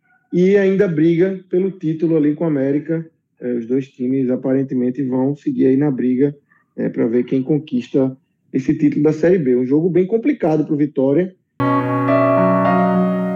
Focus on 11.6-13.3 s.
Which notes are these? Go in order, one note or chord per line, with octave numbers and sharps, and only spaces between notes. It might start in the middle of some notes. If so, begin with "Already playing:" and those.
Already playing: B2 C#4 D#5
C#4
C#4 D5 E5
F#3
F#3 D#5 F5
F#3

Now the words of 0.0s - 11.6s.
e ainda briga pelo título ali com a América. É, os dois times aparentemente vão seguir aí na briga é, para ver quem conquista esse título da Série B. Um jogo bem complicado para o Vitória,